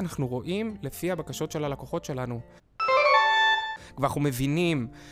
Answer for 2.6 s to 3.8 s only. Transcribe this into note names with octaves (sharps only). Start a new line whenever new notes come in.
E6
C5
D5
C#6
A5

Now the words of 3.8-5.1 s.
כבר אנחנו מבינים